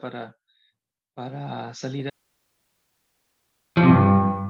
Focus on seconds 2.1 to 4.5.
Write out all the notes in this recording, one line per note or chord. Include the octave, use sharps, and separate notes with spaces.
F3
C3
G2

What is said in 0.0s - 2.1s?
para, para salir